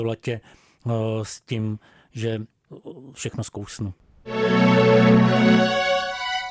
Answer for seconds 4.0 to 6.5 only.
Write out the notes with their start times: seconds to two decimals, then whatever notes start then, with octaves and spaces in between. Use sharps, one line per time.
4.24 B2 F#3 A3 A4 C#5
5.15 C#5 F#5
6.06 F#5 B5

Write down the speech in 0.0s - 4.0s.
latě s tím, že všechno zkousnu.